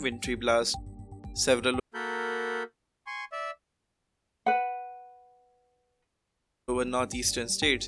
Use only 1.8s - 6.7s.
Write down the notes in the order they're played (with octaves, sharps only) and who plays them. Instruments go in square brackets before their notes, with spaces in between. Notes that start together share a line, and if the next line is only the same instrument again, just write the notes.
[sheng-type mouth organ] A#3 F#4 A4 A#4 B5 G6
G#5 C6 C#6
D5 E5 E6
[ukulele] B4 F#5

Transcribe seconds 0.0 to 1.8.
wintry blasts. Several